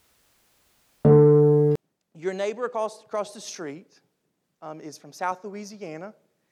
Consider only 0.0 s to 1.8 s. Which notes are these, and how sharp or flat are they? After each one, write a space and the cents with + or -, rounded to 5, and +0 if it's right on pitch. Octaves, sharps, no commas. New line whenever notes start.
D3 +15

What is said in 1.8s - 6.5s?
your neighbor across, across the street um, is from South Louisiana,